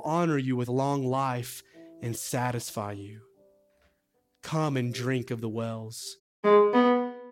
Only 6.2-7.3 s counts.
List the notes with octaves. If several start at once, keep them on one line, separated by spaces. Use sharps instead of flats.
G#3
B3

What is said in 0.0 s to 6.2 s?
honor you with long life and satisfy you. Come and drink of the wells